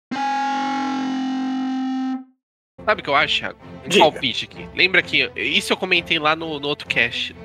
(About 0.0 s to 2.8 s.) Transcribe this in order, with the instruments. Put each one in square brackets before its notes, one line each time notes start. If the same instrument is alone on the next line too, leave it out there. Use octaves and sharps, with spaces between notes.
[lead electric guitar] C4 G#5